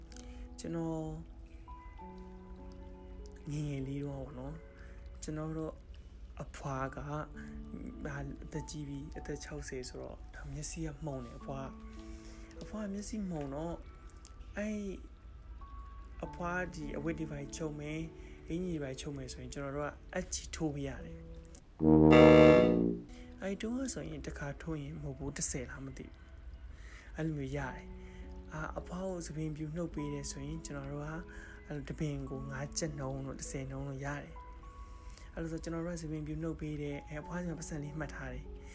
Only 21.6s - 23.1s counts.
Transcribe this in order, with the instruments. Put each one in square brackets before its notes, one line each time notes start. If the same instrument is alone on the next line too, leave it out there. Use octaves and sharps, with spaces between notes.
[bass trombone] D#2
[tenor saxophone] B2
[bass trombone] A#1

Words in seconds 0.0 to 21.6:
ကျွန်တော်ငငယ်လေးတော့ဗောနော်ကျွန်တော်တို့အဖွာကဟာ အသက်ကြီးပြီအသက်60ဆိုတော့ဒါမျက်စိကမှုံတယ်အဖွာ အဖွာမျက်စိမှုံတော့အဲ့အဖွာဒီအဝတ်ဒီဘိုင်ချုပ်မယ်အင်ကြီးဘိုင်ချုပ်မယ်ဆိုရင်ကျွန်တော်တို့ကအချီထိုးပြရတယ်